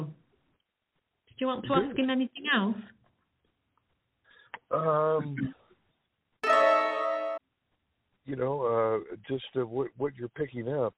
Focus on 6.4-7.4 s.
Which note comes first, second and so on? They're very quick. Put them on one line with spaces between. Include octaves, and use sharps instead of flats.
A4 D#4 E5 C#5